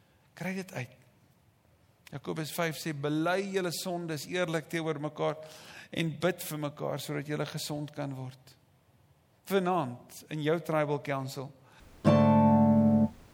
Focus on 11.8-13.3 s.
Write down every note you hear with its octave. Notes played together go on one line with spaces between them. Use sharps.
G#2 D3 A3 D5 A5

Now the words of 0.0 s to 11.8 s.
Kry dit uit. Jakobus 5 sê bely julle sondes eerlik teenoor mekaar en bid vir mekaar sodat julle gesond kan word. Vanaand in jou tribal council